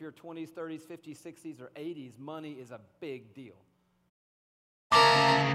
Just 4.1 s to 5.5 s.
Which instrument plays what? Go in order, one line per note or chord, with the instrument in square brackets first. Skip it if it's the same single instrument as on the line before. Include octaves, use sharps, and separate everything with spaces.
[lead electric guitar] D2 C#3 [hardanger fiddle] A#4 [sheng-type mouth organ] E5 A5 A#5 [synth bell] D6